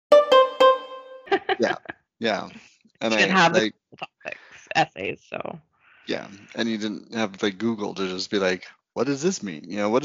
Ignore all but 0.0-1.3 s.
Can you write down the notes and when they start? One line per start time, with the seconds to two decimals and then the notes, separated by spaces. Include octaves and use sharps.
0.12 D5
0.32 C5
0.60 C5